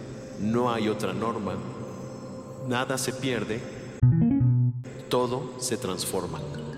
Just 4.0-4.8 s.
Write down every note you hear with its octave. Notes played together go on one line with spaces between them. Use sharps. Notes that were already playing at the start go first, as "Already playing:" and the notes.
B2
E3
A#3
C#4
B2